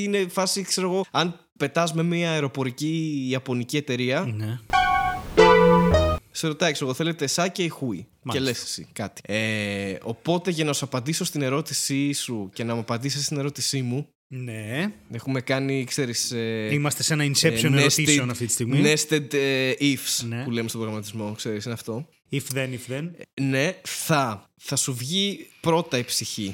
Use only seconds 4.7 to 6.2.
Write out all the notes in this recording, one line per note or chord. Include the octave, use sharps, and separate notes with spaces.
F#5 G5 C#6
F3 A4 B4 B5 D6
E2 D#5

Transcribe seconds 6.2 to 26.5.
σε ρωτάει, ξέρω εγώ, θέλετε σάκια ή χούι. Και λες εσύ κάτι. Ε, οπότε για να σου απαντήσω στην ερώτησή σου και να μου απαντήσεις στην ερώτησή μου, Ναι. έχουμε κάνει, ξέρεις. Ε, Είμαστε σε ένα inception ε, ερωτήσεων αυτή τη στιγμή. Nested ε, ifs Ναι. που λέμε στον προγραμματισμό, ξέρεις, είναι αυτό. If then, if then. Ναι, θα. Θα σου βγει πρώτα η ψυχή.